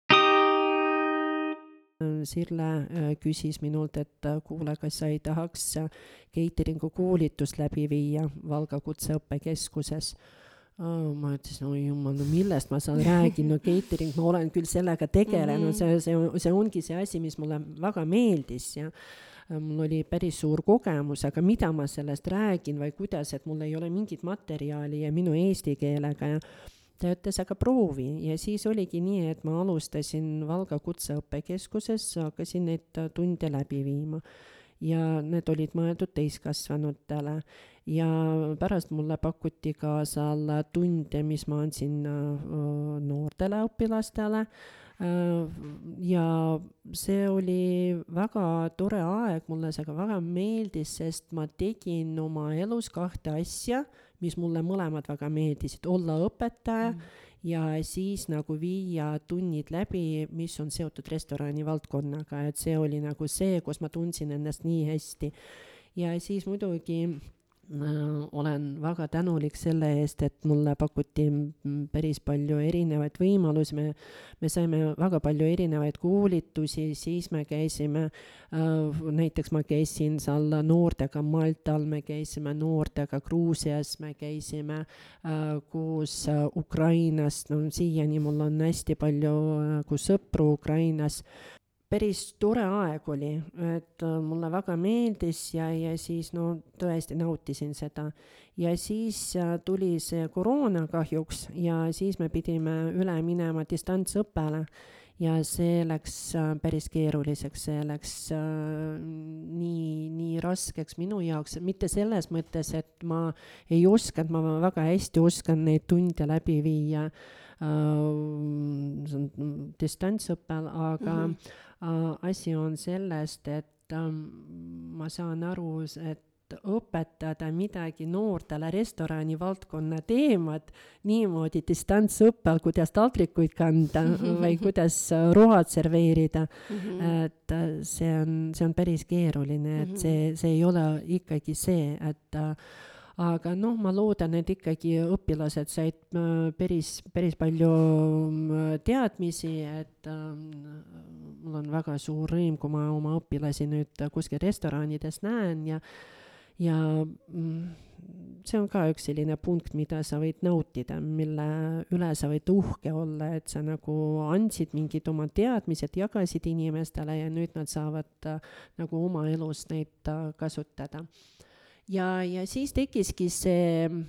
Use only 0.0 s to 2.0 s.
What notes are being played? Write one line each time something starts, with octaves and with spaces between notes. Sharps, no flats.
D#4 G4 D#6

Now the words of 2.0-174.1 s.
Sirle äh, küsis minult, et kuule, kas sa ei tahaks catering'u koolitust läbi viia Valga Kutseõppekeskuses oh,. ma ütlesin, oi jumal, no millest ma seal räägin, no catering, ma olen küll sellega tegelenud mm, -hmm. see, see, see ongi see asi, mis mulle väga meeldis ja mul oli päris suur kogemus, aga mida ma sellest räägin või kuidas, et mul ei ole mingit materjali ja minu eesti keelega ja ta ütles, aga proovi ja siis oligi nii, et ma alustasin Valga Kutseõppekeskuses, hakkasin neid tunde läbi viima ja need olid mõeldud täiskasvanutele. ja pärast mulle pakuti ka seal tunde, mis ma andsin äh, noortele õpilastele. Äh, ja see oli väga tore aeg, mulle see ka väga meeldis, sest ma tegin oma elus kahte asja, mis mulle mõlemad väga meeldisid, olla õpetaja mm ja siis nagu viia tunnid läbi, mis on seotud restorani valdkonnaga, et see oli nagu see, kus ma tundsin ennast nii hästi. ja siis muidugi olen väga tänulik selle eest, et mulle pakuti päris palju erinevaid võimalusi, me, me saime väga palju erinevaid koolitusi, siis me käisime, äh, näiteks ma käisin seal noortega Maltal, me käisime noortega Gruusias, me käisime äh, koos Ukrainast, no siiani mul on hästi palju nagu sõpru Ukrainas, päris tore aeg oli, et äh, mulle väga meeldis ja, ja siis no tõesti nautisin seda. ja siis äh, tuli see koroona kahjuks ja siis me pidime üle minema distantsõppele ja see läks äh, päris keeruliseks, see läks äh, nii, nii raskeks minu jaoks, mitte selles mõttes, et ma ei osanud, ma väga hästi oskan neid tunde läbi viia äh, distantsõppel, aga mm -hmm. Asi on sellest, et ma saan aru, et õpetada midagi noortele restorani valdkonna teemat niimoodi distantsõppel, kuidas taldrikuid kanda või kuidas road serveerida mm. -hmm. et äh, see on, see on päris keeruline, et see, see ei ole ikkagi see, et äh, aga noh, ma loodan, et ikkagi õpilased said äh, päris, päris palju teadmisi, et mul on väga suur rõõm, kui ma oma õpilasi nüüd kuskil restoranides näen ja ja mm, see on ka üks selline punkt, mida sa võid nautida, mille üle sa võid uhke olla, et sa nagu andsid mingid oma teadmised, jagasid inimestele ja nüüd nad saavad äh, nagu oma elus neid äh, kasutada ja, ja siis tekkiski see